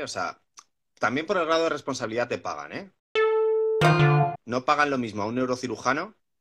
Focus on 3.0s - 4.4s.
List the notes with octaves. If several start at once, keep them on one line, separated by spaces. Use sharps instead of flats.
A4
D#3 F3 F4
D3